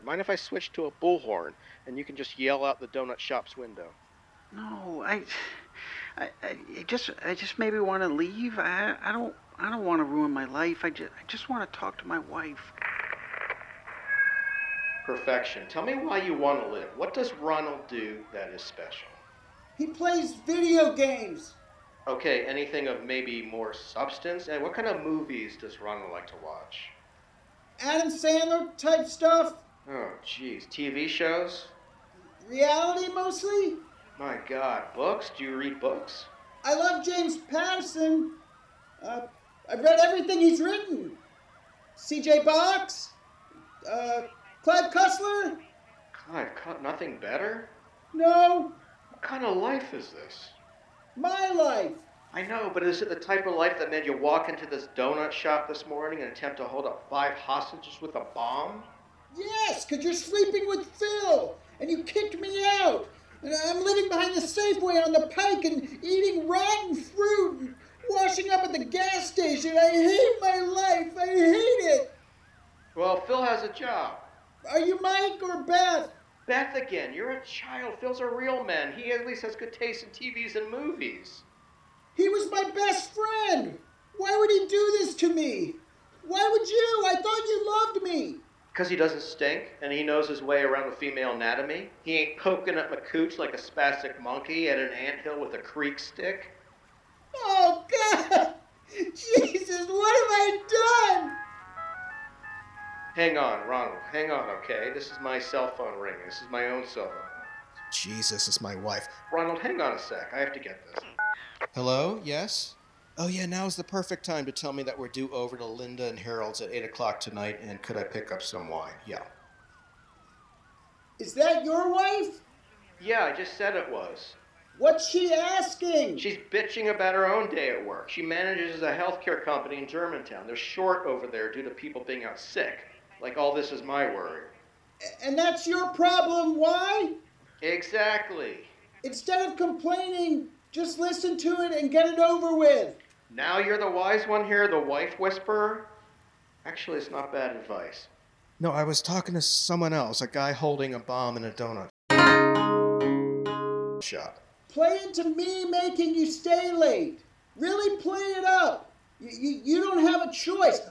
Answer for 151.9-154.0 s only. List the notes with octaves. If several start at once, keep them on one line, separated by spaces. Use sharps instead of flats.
C#3 D#4
F4
D#4
G#3
C#3
G#3